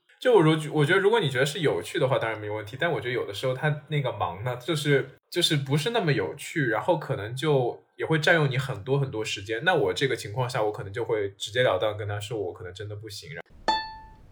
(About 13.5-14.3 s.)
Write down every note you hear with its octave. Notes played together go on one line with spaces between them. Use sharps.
A5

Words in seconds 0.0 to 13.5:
就我如我觉得，如果你觉得是有趣的话，当然没问题。但我觉得有的时候他那个忙呢，就是就是不是那么有趣，然后可能就也会占用你很多很多时间。那我这个情况下，我可能就会直截了当跟他说，我可能真的不行。